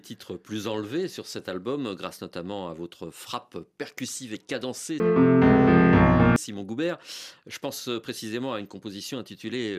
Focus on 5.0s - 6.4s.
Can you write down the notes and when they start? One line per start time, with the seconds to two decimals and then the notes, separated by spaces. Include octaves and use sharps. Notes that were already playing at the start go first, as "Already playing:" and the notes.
Already playing: F3 A3
5.16 C3
5.42 C#2
5.67 F3
5.93 B1
6.19 A#2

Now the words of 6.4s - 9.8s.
Simon Goubert. Je pense précisément à une composition intitulée